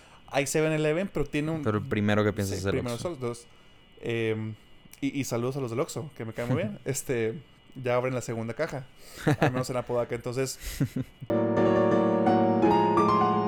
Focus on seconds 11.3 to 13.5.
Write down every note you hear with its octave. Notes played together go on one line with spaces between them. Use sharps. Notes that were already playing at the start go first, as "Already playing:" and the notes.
Already playing: A2 F#3 A#3 D5
A2 F#3 A#3 D5
C#5
D5
A2 F#3 A#3 D5
A2 F#3 A#3 F#5
A2 F3 G#3 G#5
A#5
A2 F3 G#3 D6
C6
F#5
G#3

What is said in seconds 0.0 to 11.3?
Hay 7-Eleven, pero tiene un... Pero el primero que piensas es el primero Oxxo. dos. Eh, y, y saludos a los del Oxxo, que me caen muy bien. Este, ya abren la segunda caja, al menos en Apodaca. Entonces,